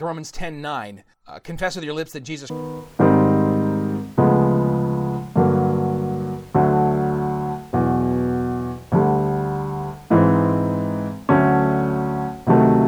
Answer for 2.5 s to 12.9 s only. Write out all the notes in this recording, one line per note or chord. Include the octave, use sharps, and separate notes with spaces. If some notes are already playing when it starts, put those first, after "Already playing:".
Already playing: D#3 B3
G#2 D#3 G3 C4 D#4
D2 C#3 F3 G#3 B3
G2 D3 F#3 A#3
D2 D3 F#3 A3
E2 B2 F#3
D2 D3 G3
G#2 E3 G#3 C4 D#4
D2 D3 F#3 A3 C#4
D2 C3 D#3 F#3 A3